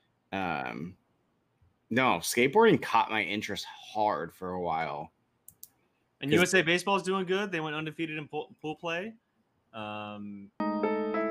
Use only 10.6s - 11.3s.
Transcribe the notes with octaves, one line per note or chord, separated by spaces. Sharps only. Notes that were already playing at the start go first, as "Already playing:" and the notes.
Already playing: G#3 A3 D#4
A4
E4